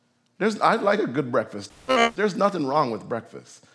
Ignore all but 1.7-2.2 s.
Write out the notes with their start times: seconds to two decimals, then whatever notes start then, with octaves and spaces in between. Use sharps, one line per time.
1.89 C4
1.97 A#3